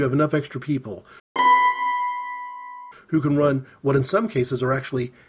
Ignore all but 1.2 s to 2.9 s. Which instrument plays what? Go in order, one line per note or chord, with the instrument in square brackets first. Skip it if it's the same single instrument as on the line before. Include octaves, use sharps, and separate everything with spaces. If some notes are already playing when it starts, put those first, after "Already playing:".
[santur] B5 C6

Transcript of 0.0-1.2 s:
have enough extra people